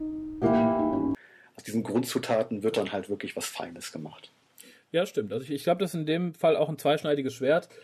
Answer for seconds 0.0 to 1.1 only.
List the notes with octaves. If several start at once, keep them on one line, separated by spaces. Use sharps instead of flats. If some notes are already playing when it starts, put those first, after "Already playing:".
Already playing: D#4
E3 A#3 E4 G4
D#4
C#4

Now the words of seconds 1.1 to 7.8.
aus diesen Grundzutaten wird dann halt wirklich was Feines gemacht. Ja, stimmt. Also ich, ich glaube, das ist in dem Fall auch ein zweischneidiges Schwert,